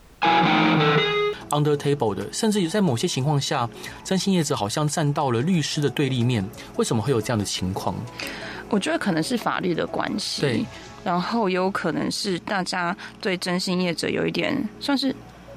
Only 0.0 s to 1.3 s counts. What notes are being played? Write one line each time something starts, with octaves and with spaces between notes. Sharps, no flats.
F#3 E4 A#4 G#5
E3 F3 A3 D#4 G5
D#3 A4
G#4